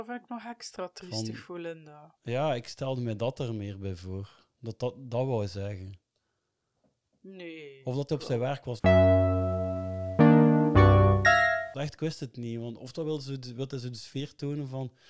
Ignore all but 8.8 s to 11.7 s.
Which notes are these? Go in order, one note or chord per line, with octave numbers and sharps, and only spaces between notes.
F#2 E5
D#3 A#3 D4
C2 G2 F#4 D5 C#6
E5 F5 F6 G#6 A#6